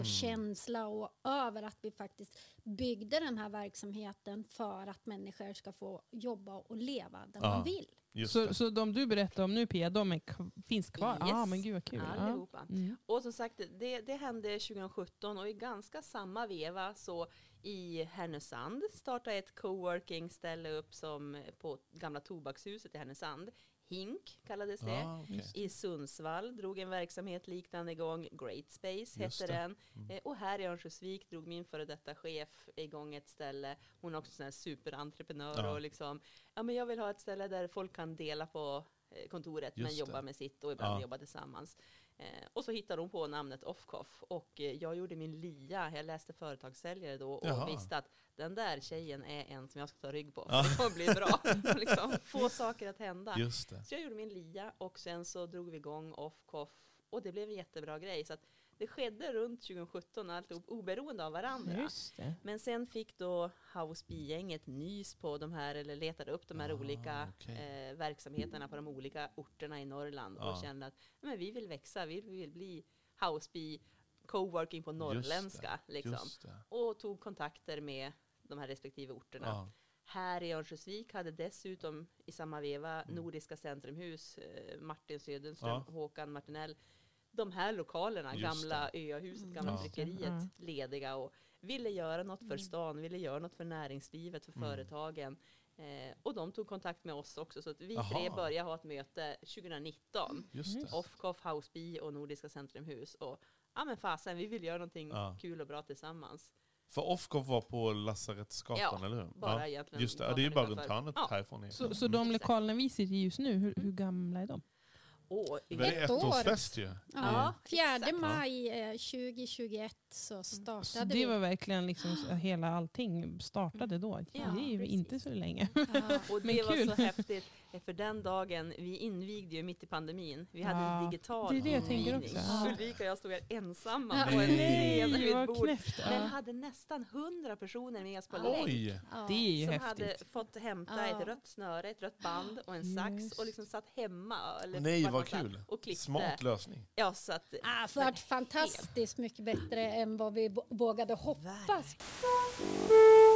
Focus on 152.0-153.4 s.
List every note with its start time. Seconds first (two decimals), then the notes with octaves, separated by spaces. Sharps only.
152.23 B4
152.58 G1
152.89 A4